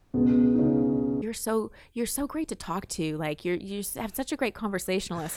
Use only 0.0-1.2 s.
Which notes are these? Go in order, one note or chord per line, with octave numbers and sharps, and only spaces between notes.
C#2 B2 G#3 B3
D#4
C#3 C#4